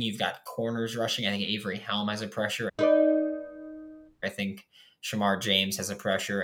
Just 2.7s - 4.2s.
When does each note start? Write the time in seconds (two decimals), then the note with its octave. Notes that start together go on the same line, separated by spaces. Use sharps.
2.79 D#4 B4 D5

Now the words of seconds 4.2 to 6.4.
I think Shemar James has a pressure.